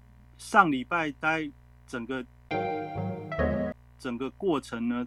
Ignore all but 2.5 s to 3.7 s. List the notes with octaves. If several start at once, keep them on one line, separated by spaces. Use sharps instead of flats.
G#2 D#3 F#3 F5 G5
G#2 D#3 F#3
E5
D#2 D3 F3 G#3 B3 C#5 D#5